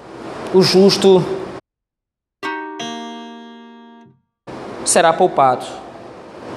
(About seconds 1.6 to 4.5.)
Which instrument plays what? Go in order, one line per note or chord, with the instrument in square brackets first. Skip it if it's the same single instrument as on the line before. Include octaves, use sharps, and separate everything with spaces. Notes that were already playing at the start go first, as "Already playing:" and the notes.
[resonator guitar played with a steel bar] D#4 F#4 G4
[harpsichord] A#3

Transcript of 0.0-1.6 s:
O justo